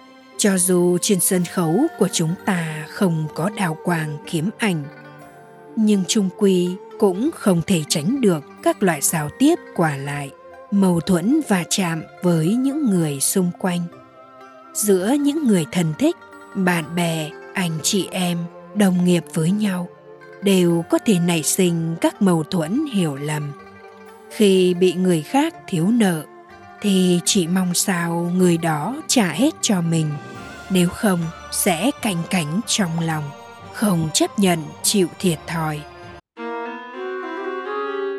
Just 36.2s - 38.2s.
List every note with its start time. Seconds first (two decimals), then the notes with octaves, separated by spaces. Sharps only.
36.37 A#3 E4
36.66 B3
36.94 C4 F#4
37.22 C4 E4
37.37 G4
37.44 F#4
37.65 C#4 G#4
37.87 G4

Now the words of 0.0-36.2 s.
Cho dù trên sân khấu của chúng ta không có đào quang kiếm ảnh, nhưng trung quy cũng không thể tránh được các loại giao tiếp quả lại, mâu thuẫn và chạm với những người xung quanh. Giữa những người thân thích, bạn bè anh chị em đồng nghiệp với nhau đều có thể nảy sinh các mâu thuẫn hiểu lầm. Khi bị người khác thiếu nợ, thì chỉ mong sao người đó trả hết cho mình, nếu không sẽ canh cánh trong lòng, không chấp nhận chịu thiệt thòi.